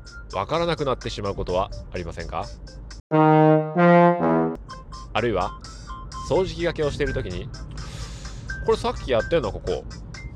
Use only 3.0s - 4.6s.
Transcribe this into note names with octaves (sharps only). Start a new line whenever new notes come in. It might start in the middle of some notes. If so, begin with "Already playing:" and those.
D#3
F3
E2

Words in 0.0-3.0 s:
わからなくなってしまうことはありませんか？